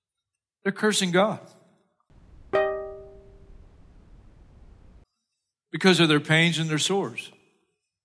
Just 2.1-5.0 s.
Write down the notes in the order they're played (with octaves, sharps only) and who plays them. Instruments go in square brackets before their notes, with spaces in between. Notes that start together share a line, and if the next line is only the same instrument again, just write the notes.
[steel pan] G4 D#5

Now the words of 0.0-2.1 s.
They're cursing God